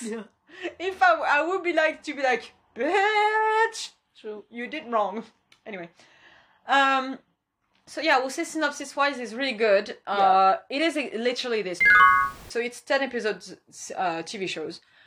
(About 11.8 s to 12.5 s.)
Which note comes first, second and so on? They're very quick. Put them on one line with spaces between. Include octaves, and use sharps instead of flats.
C7 G#6 F#6 D#6 C#6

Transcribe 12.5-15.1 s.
So it's ten episodes, uh, TV shows.